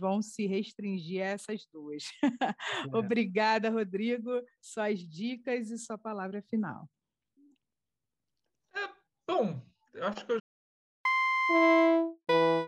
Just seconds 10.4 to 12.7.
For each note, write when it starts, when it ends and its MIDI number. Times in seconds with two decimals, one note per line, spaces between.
11.05 11.92 84
11.50 12.08 64
12.29 12.58 52
12.29 12.62 71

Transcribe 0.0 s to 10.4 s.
vão se restringir a essas duas. É. Obrigada, Rodrigo. Suas dicas e sua palavra final. É, bom, acho que eu